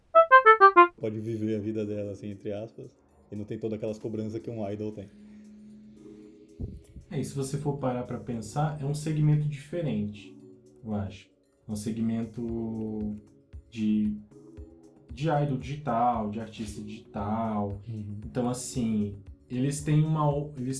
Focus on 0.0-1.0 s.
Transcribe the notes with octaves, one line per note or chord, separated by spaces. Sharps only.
E5
C5
A4
G4
F4